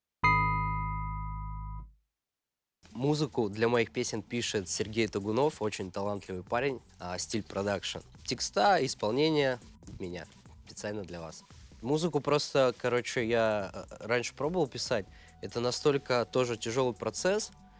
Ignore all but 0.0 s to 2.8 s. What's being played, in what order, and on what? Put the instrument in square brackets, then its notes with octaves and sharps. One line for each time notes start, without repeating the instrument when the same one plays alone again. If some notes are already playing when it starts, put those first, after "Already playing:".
[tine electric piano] G#1 B5 D#6 C7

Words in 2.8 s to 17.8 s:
Музыку для моих песен пишет Сергей Тугунов, очень талантливый парень, а, стиль продакшн. Текста, исполнение меня, специально для вас. Музыку просто, короче, я э, раньше пробовал писать. Это настолько тоже тяжелый процесс,